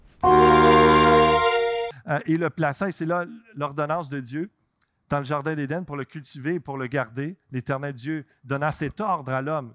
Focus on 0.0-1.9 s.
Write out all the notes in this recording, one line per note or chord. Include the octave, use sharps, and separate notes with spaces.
D#2 F#4 A#4 F5 C6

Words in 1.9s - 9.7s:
euh, et le plaça, et c'est là l'ordonnance de Dieu, dans le jardin d'Éden pour le cultiver et pour le garder. L'Éternel Dieu donna cet ordre à l'homme.